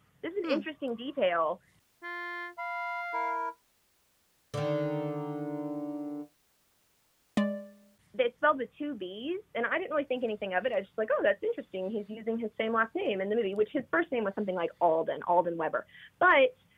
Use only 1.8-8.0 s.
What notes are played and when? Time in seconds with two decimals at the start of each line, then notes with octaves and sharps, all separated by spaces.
2.03 F4
2.58 F5 B5
3.13 E4 A#4
4.54 D3 D#3
7.37 G#3 D5